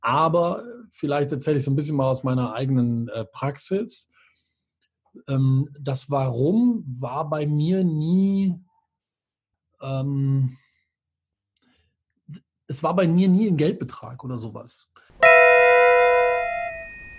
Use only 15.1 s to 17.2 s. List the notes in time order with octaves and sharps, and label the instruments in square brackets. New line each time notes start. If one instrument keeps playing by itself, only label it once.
[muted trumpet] B4 [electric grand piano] E5 [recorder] F5 [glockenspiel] A#6 D#7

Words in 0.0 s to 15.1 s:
Aber vielleicht erzähle ich so ein bisschen mal aus meiner eigenen äh, Praxis ähm, das Warum war bei mir nie, ähm, es war bei mir nie ein Geldbetrag oder sowas,